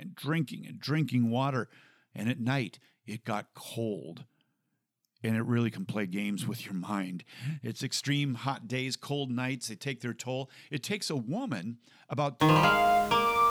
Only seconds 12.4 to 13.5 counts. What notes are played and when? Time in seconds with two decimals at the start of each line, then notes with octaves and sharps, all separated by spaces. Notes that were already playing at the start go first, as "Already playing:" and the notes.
12.41 D#3
12.49 F3
12.56 G3
12.63 G#3 F5
13.11 A#3 D6